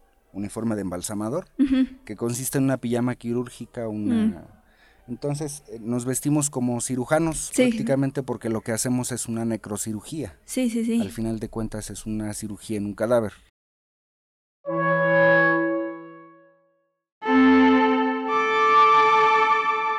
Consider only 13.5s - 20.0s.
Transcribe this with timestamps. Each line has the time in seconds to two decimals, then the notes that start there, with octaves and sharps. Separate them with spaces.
14.68 E3 E4 C#5
17.24 C4 A4
18.27 A4 D6